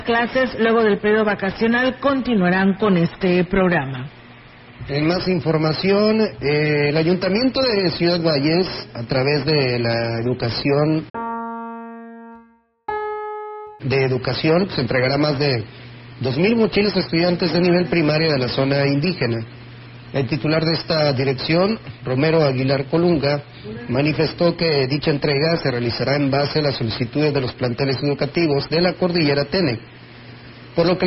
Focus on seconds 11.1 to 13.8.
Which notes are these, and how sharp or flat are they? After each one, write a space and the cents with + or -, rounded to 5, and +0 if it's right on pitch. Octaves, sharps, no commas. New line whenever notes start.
A#3 -25
G#4 +30